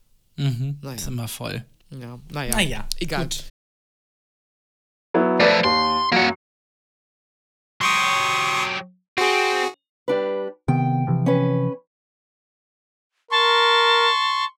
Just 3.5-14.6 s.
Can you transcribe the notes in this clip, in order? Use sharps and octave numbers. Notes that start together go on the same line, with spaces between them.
F#3 B3 E4
F3 A3 B4 D5
D#2 C6
F#2 F#3 A#3 F#5
F#3 G4 C6 C#6 D#6
C4 F#4 G#4
G3 D4 B4
C3 D#3 B3 G5
C3 E3 F3
C#4 B4
A#4 A5 C6 C#6